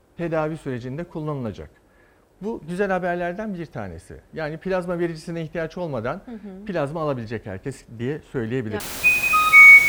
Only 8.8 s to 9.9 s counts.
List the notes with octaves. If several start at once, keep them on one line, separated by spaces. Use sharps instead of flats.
D#7
D#6
C#7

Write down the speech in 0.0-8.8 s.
tedavi sürecinde kullanılacak. Bu güzel haberlerden bir tanesi. Yani plazma vericisine ihtiyaç olmadan Hı hı. plazma alabilecek herkes diye söyleyebiliriz.